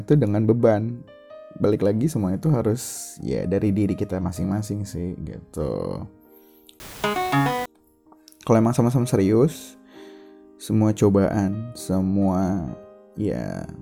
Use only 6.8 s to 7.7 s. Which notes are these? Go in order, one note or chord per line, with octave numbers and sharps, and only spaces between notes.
G#3
F#4
C#3
B3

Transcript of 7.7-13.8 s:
Kalau emang sama-sama serius semua cobaan semua ya